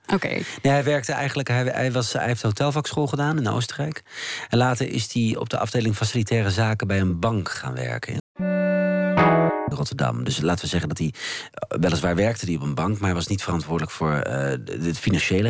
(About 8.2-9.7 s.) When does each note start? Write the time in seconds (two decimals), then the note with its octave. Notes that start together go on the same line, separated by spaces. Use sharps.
8.39 F#3 D4
9.17 E3 D#4 F#4 G#4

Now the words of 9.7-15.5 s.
Rotterdam. Dus laten we zeggen dat hij, weliswaar werkte hij op een bank, maar hij was niet verantwoordelijk voor de, de financiële